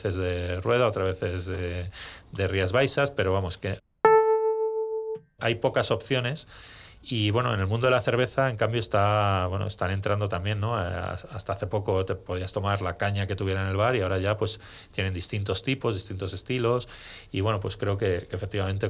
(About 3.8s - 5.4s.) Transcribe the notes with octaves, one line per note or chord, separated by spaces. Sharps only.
A4